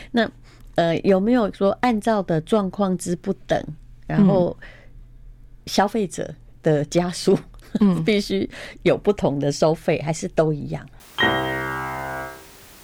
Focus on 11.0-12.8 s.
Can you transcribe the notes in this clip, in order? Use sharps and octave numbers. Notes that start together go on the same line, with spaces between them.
C2 A#6 G7